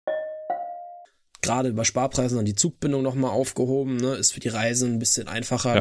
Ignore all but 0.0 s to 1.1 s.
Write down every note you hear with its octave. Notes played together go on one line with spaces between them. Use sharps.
D#5
F5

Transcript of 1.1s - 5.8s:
gerade bei Sparpreisen dann die Zugbindung nochmal aufgehoben. Ne? Ist für die Reisen ein bisschen einfacher, ja.